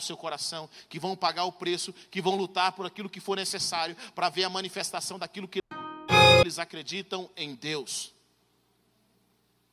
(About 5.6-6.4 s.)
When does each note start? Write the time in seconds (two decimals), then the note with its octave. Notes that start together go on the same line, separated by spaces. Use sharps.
5.71 D#4
6.09 F#2 B2 F3 G#4 D#6